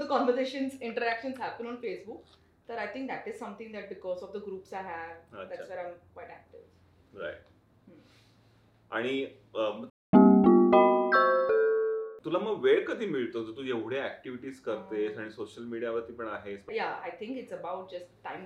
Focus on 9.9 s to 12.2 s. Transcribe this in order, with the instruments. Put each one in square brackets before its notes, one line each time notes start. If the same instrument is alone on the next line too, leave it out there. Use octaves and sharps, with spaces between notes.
[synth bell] G3 A#3 C4 G4
B3 F4
F#4 D#5 G5 B5
C5 C#6 E6 G6
A4